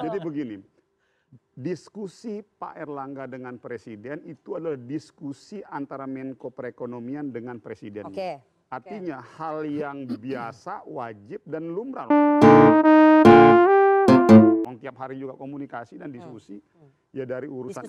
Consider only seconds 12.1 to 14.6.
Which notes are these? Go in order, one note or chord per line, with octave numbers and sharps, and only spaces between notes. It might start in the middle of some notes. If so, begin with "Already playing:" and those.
Already playing: D4
A#2 D3 D#4
D#4
A#2 D3 F4
G4
C3 F4
A2